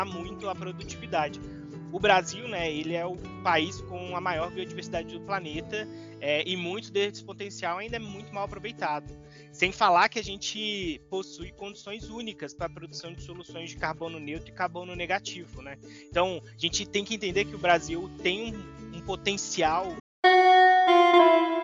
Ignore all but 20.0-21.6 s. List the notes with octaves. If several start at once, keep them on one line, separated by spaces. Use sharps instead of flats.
F#4
F4
F4
E4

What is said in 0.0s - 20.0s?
muito a produtividade. O Brasil, né, ele é o país com a maior biodiversidade do planeta é, e muito desse potencial ainda é muito mal aproveitado. Sem falar que a gente possui condições únicas para a produção de soluções de carbono neutro e carbono negativo, né? Então, a gente tem que entender que o Brasil tem um, um potencial